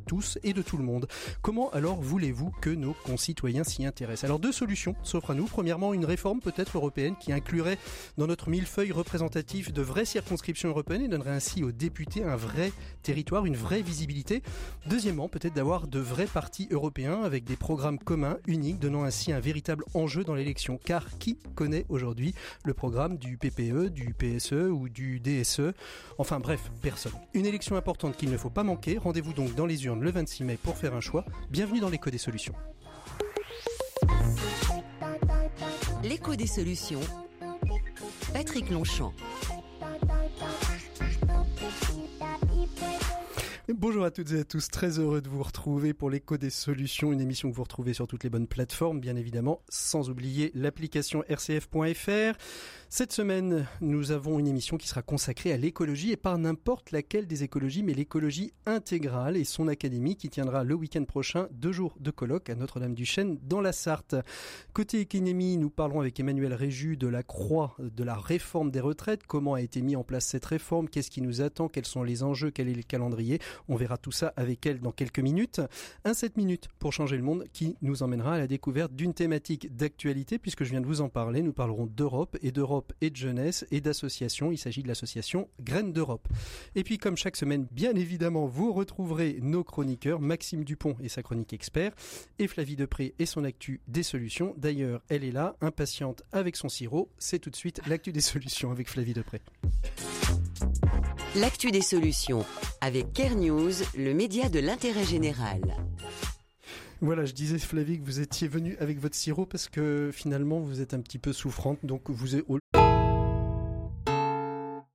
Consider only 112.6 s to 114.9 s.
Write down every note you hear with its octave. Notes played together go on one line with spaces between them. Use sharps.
E1 A1 E4 G#4 A#4 A5
C#3 A4